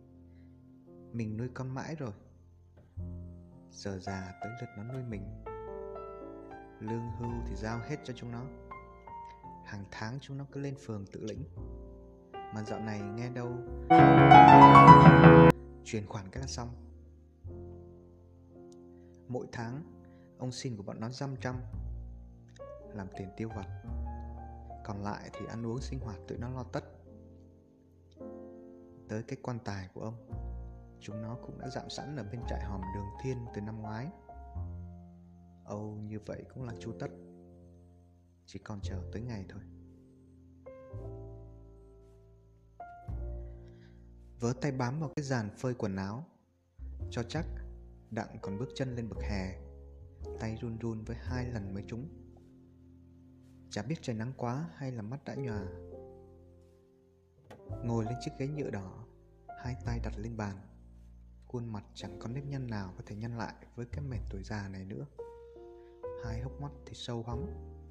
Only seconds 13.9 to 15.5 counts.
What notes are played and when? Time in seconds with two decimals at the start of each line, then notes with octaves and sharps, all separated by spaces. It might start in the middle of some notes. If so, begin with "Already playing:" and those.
Already playing: E3 F#5
13.98 C#2
14.17 C#2
14.31 F#5
14.34 C#2 G#5
14.48 C#3 A5
14.61 B5
14.70 C#2 C#6
14.87 E2 B5
15.06 E2
15.24 E2